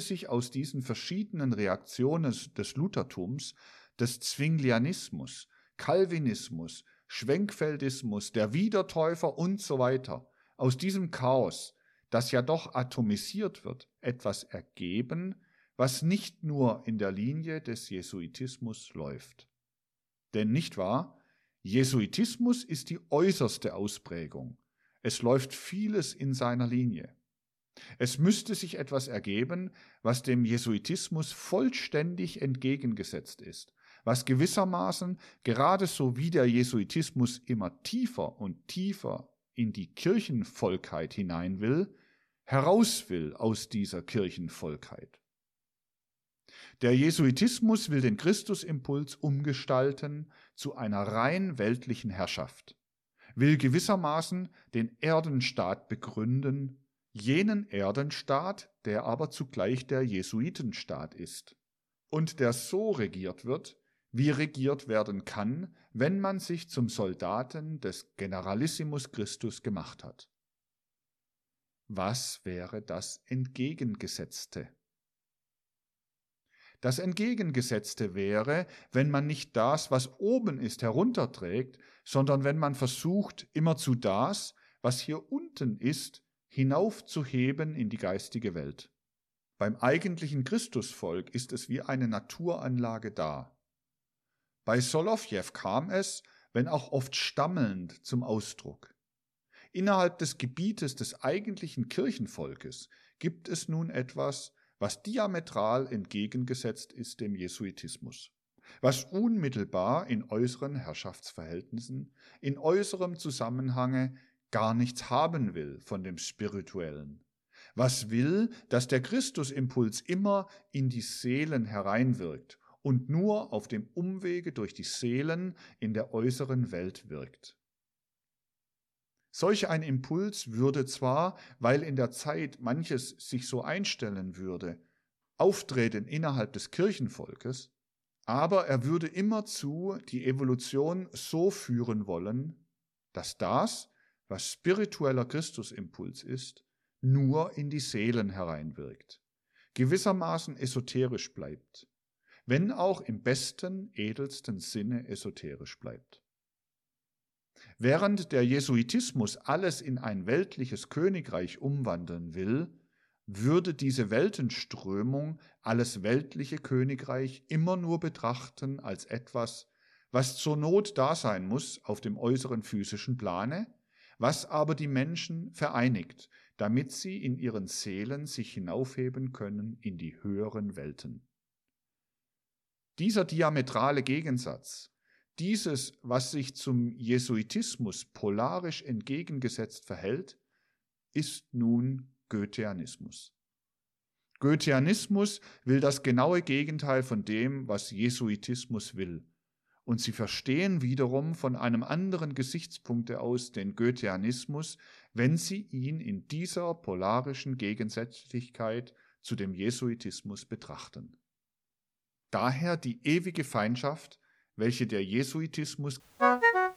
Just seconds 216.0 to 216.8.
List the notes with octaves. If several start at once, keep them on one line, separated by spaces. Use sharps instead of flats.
B3 C#5
A#4
F#4